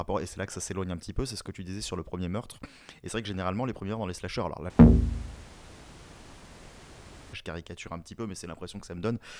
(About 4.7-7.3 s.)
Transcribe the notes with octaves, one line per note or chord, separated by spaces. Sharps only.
A1 D#2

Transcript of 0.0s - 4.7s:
rapport, et c'est là que ça s'éloigne un petit peu, c'est ce que tu disais sur le premier meurtre. Et c'est vrai que généralement, les premiers dans les slashers, alors là